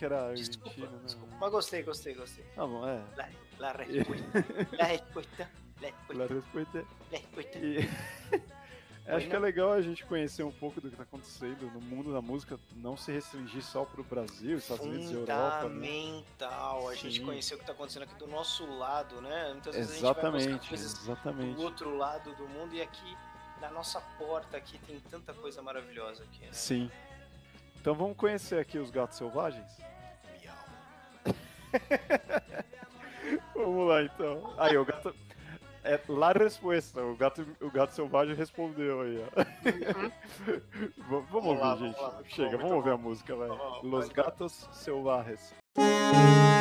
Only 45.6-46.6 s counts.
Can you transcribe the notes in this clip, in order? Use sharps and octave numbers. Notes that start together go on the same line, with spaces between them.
G#3 C#4 G#4
D3 G#3 G#4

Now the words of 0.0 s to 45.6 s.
era Desculpa, argentino, né? desculpa. Mas gostei, gostei, gostei. Tá bom, é. La, la respuesta. la respuesta. La respuesta. Respuesta. La respuesta. E... Acho que é legal a gente conhecer um pouco do que está acontecendo no mundo da música, não se restringir só pro Brasil, Estados Unidos e Europa. Né? Fundamental a gente Sim. conhecer o que está acontecendo aqui do nosso lado, né? Muitas vezes a gente vai Exatamente, coisas exatamente. do outro lado do mundo e aqui na nossa porta aqui tem tanta coisa maravilhosa aqui, né? Sim. Então vamos conhecer aqui os gatos selvagens? vamos lá então. Aí, o gato. É la resposta. O gato, o gato selvagem respondeu aí, ó. V- vamos Vamos ouvir, lá, gente. vamos lá. Chega, vamos ouvir bom. a música, vai. Vamos, Los vai. gatos selvagens.